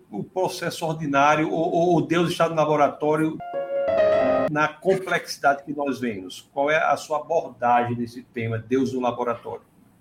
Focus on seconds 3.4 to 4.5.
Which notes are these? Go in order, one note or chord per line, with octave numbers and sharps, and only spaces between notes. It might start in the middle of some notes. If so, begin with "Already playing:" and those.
Already playing: F5
C#5
F5
E5
G#3 D#5
E5
C4
D#5